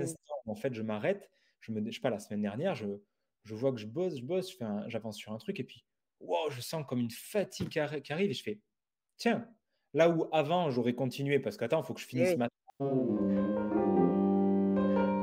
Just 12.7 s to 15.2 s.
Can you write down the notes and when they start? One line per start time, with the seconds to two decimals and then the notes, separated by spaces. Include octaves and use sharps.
12.80 C#3
12.90 C3
12.99 A#2
13.08 G#2
13.16 G2 C5
13.36 C5
13.44 G#2
13.57 A#4
13.70 G#2 F4
13.77 G4
13.83 G2
13.94 F2 G4
14.06 G2
14.76 C5
14.96 A#4